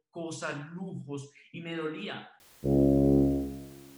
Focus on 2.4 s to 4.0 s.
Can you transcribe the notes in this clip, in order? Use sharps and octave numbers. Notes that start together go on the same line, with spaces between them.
C#2